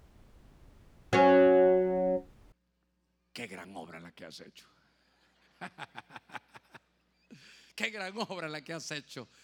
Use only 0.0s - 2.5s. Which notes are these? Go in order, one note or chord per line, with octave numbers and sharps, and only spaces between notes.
F#3 C#4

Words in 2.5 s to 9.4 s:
qué gran obra la que has hecho. qué gran obra la que has hecho.